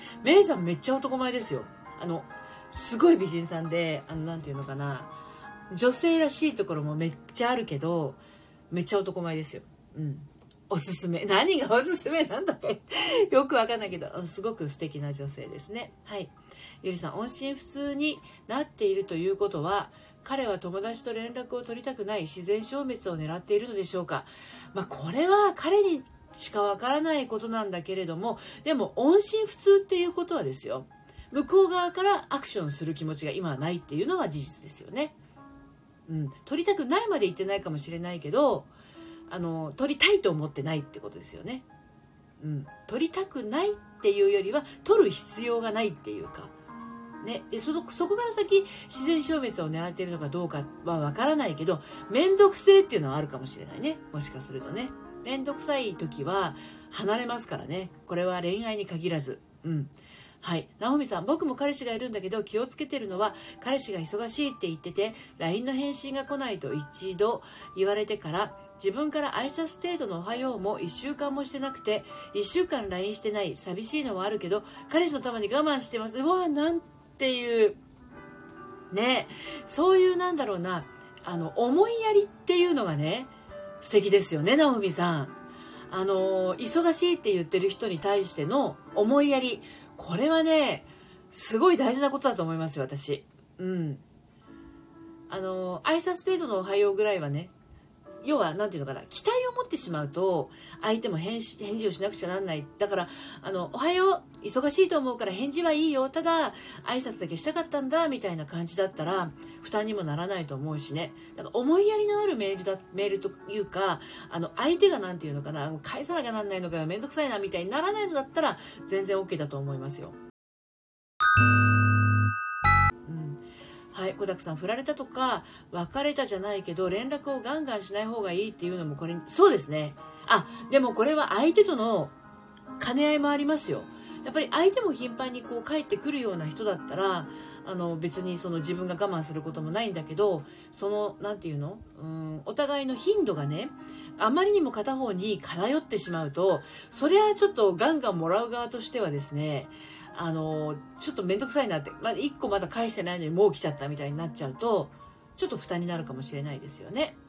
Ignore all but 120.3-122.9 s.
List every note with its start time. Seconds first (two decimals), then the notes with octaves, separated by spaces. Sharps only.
121.20 D#6 F#6 G6
121.37 G#2 B3 E7
122.64 F#1 G#5 E6 B6